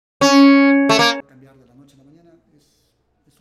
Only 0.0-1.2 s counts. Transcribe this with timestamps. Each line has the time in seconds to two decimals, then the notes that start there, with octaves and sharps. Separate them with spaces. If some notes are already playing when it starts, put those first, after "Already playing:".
0.21 C#4
0.89 A3
0.99 A#3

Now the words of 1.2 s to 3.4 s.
a cambiar de la noche a la mañana, es, es